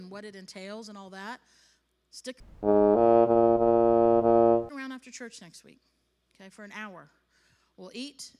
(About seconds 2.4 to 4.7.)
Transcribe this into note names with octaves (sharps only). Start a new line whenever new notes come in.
G#2
A#2
A#2
A#2
A#2